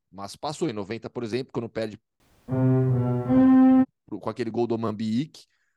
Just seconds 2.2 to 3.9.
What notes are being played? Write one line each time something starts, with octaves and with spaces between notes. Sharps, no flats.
C3
B2
C4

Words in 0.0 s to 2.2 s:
mas passou. Em 90, por exemplo, quando perde